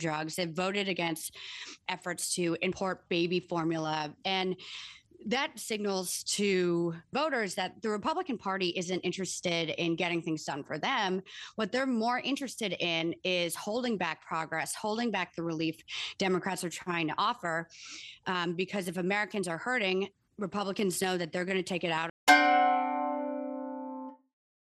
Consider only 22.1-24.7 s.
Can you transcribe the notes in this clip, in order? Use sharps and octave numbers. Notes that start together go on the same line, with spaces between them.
C4 D4 F#5 G6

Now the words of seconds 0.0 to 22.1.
drugs. They've voted against efforts to import baby formula and that signals to voters that the Republican Party isn't interested in getting things done for them. What they're more interested in is holding back progress, holding back the relief Democrats are trying to offer. Um, because if Americans are hurting, Republicans know that they're going to take it out